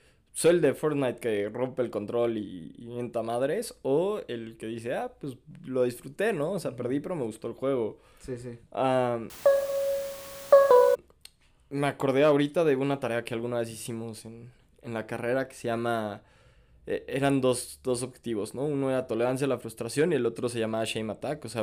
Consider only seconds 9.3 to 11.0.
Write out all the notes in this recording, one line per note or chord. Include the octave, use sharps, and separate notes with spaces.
C#5
C#5
B4